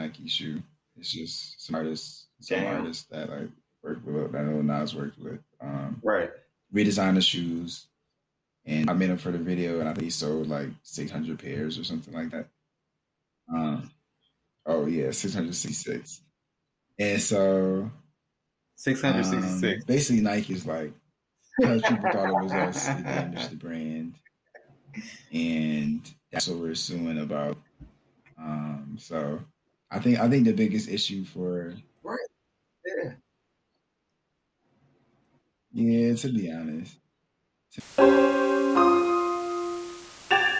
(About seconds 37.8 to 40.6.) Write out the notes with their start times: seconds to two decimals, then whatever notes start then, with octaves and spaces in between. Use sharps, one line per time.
37.98 C#4 G4 C5
38.75 F4 C6 D#6
40.31 G5 D6 G#6 A6 E7 F7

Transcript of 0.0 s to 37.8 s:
Damn. Nike shoe. It's just some artists, some Damn. artists that like worked with, that I know Nas worked with, um, Right. redesigned the shoes, and I made them for the video, and I think he sold like six hundred pairs or something like that. Um, oh yeah, six hundred sixty-six, and so Six hundred sixty-six. um, basically, Nike's like because people thought it was us, it damaged the brand, and that's what we're suing about. Um, so I think I think the biggest issue for right, yeah. yeah, to be honest, to